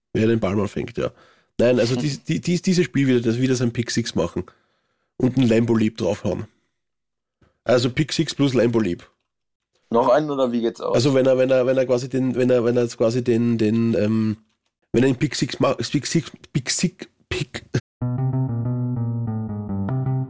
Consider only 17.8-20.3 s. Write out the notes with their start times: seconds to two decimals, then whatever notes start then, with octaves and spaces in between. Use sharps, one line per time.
18.02 B2
18.18 C3
18.33 C3
18.49 A#2
18.65 B2
18.96 A#2
19.27 A2
19.49 G#2
19.69 G2
19.90 C3
20.06 C3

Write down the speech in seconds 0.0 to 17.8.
Wer den Ball mal fängt, ja. Nein, also dies, die, dies, dieses Spiel wird das wieder sein Pick 6 machen. Und ein Lambo Leap draufhauen. Also Pick 6 plus Lambo Leap. Noch einen oder wie geht's aus? Also wenn er, wenn er, wenn er quasi den, wenn er, wenn er jetzt quasi den, den, ähm, wenn er den Pick 6 macht, Pick 6, Pick 6, Pick,